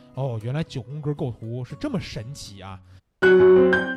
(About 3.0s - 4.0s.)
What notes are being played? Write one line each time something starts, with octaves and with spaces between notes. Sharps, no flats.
F#3 F#6
F#2
C4
G6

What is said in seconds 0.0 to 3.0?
哦，原来九宫格构图是这么神奇啊！